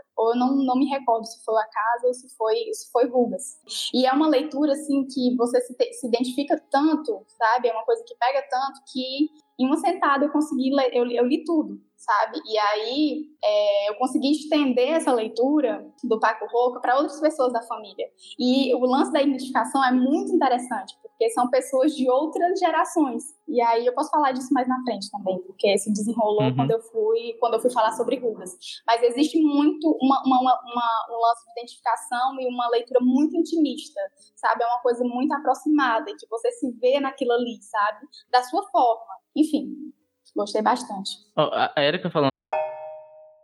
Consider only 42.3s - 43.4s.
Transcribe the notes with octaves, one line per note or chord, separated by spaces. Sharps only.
D#5 G5 A5 A#5